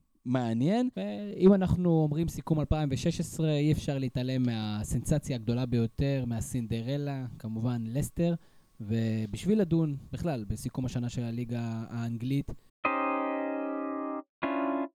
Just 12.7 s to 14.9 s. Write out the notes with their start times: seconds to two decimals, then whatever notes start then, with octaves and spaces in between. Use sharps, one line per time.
12.85 C#4 D#4 G4 C5 D#5
14.43 C#4 D4 E4 F4